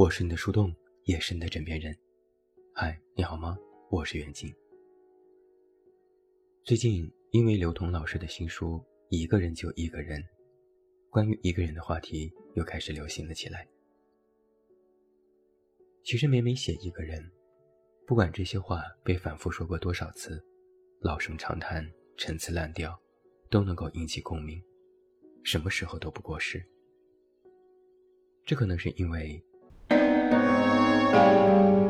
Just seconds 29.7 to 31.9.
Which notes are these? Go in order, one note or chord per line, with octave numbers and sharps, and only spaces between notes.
B3 C4 D#4 D5
G#2 B3 C4 D#4 C#5
A2 G3 G#4 F5 G#5
G2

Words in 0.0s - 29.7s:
我是你的树洞，也是你的枕边人。嗨，你好吗？我是袁静。最近因为刘同老师的新书《一个人就一个人》，关于一个人的话题又开始流行了起来。其实每每写一个人，不管这些话被反复说过多少次，老生常谈、陈词滥调，都能够引起共鸣，什么时候都不过时。这可能是因为。